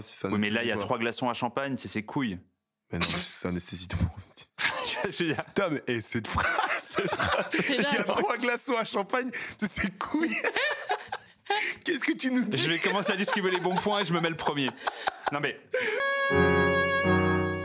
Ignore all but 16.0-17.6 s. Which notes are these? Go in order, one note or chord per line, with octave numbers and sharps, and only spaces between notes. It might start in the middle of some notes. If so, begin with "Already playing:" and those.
Already playing: C#5
F2 C#3 F#3
F#2 D#3 F#3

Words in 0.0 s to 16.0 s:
si ça oui, mais là, il y a trois glaçons à champagne, c'est ses couilles. Mais non, ça anesthésie tout le monde. Je veux dire, Putain, mais et cette phrase, cette phrase, il y a trois glaçons à champagne, c'est ses couilles. Qu'est-ce que tu nous dis? Je vais commencer à distribuer les bons points et je me mets le premier. Non mais